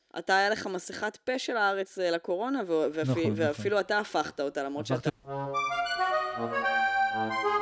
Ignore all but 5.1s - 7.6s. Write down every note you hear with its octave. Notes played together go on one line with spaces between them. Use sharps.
C#3
D6
F5
F#6
F#4
D#5
A#2
C#5
G5
A2
C6
G#4